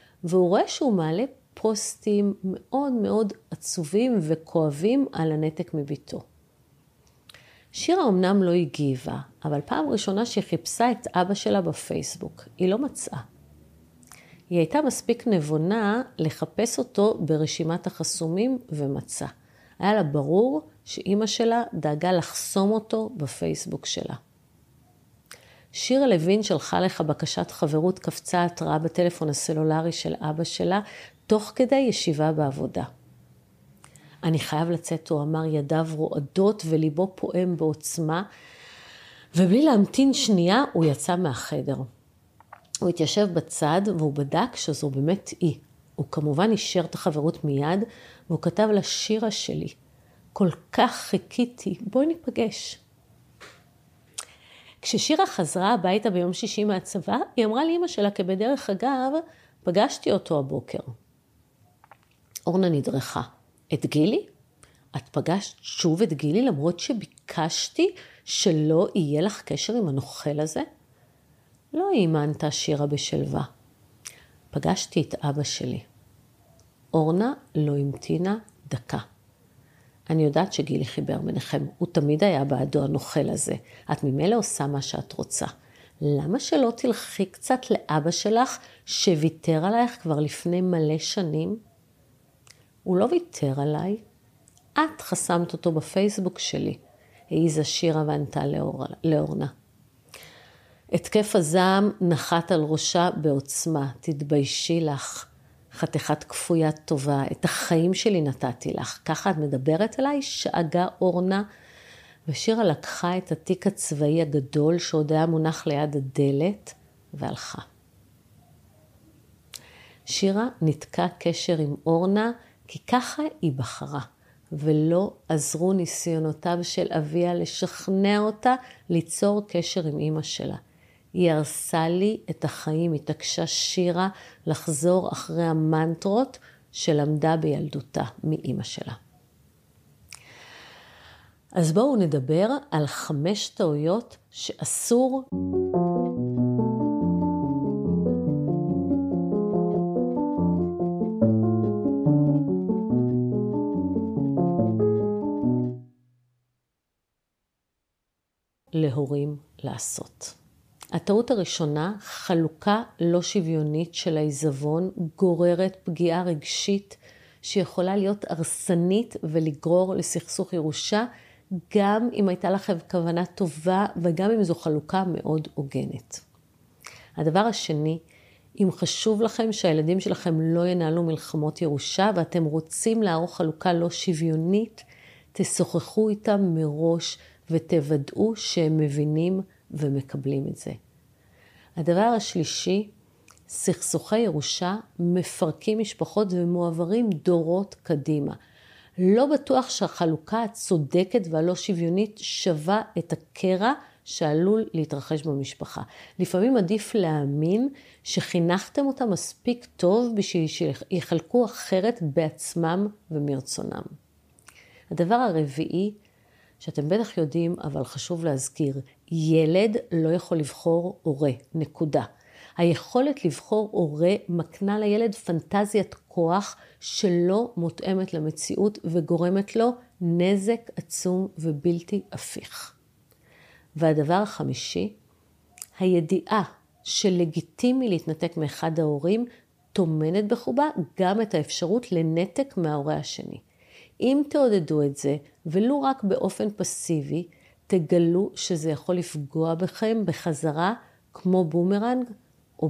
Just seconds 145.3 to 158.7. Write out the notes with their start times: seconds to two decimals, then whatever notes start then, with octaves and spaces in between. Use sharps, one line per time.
145.32 F#2
145.53 F#4
145.74 F3
145.95 B3
146.17 B2
146.37 B2
146.58 A3
146.80 D4
147.00 F2
147.21 D4
147.42 C#3
147.64 G#3
147.85 F2
148.06 B3
148.26 D3
148.48 F3
148.68 F#2
148.90 C#4
149.11 F3
149.32 G#3
149.53 F3
149.74 F3
149.96 B3
150.16 D4
150.37 F2
150.58 F4
150.80 F3
151.00 A3
151.21 A2
151.43 F4
151.63 G#3
151.85 C#4
152.06 D3
152.27 C#4
152.48 F#3
152.69 A3
152.90 B2
153.11 B2
153.32 G#3
153.53 D4
153.74 F#2
153.95 A3
154.16 C#3
154.37 F3
154.58 A2
154.80 G#4
155.00 G#3
155.22 D4
155.43 B2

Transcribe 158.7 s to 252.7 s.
להורים לעשות. הטעות הראשונה, חלוקה לא שוויונית של העיזבון גוררת פגיעה רגשית שיכולה להיות הרסנית ולגרור לסכסוך ירושה, גם אם הייתה לכם כוונה טובה וגם אם זו חלוקה מאוד הוגנת. הדבר השני, אם חשוב לכם שהילדים שלכם לא ינהלו מלחמות ירושה ואתם רוצים לערוך חלוקה לא שוויונית, תשוחחו איתם מראש ותוודאו שהם מבינים ומקבלים את זה. הדבר השלישי, סכסוכי ירושה מפרקים משפחות ומועברים דורות קדימה. לא בטוח שהחלוקה הצודקת והלא שוויונית שווה את הקרע שעלול להתרחש במשפחה. לפעמים עדיף להאמין שחינכתם אותם מספיק טוב בשביל שיחלקו אחרת בעצמם ומרצונם. הדבר הרביעי, שאתם בטח יודעים, אבל חשוב להזכיר, ילד לא יכול לבחור הורה, נקודה. היכולת לבחור הורה מקנה לילד פנטזיית כוח שלא מותאמת למציאות וגורמת לו נזק עצום ובלתי הפיך. והדבר החמישי, הידיעה שלגיטימי להתנתק מאחד ההורים טומנת בחובה גם את האפשרות לנתק מההורה השני. אם תעודדו את זה, ולו רק באופן פסיבי, תגלו שזה יכול לפגוע בכם בחזרה כמו בומרנג, או